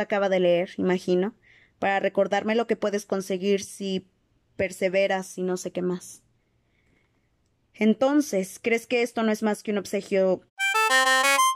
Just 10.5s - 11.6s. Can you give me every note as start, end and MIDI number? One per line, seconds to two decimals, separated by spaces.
10.60 10.70 79
10.74 10.85 69
10.90 11.03 60
11.05 11.21 60
11.23 11.38 61
11.38 11.50 84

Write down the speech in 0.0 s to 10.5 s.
acaba de leer, imagino, para recordarme lo que puedes conseguir si perseveras y no sé qué más. Entonces, ¿crees que esto no es más que un obsequio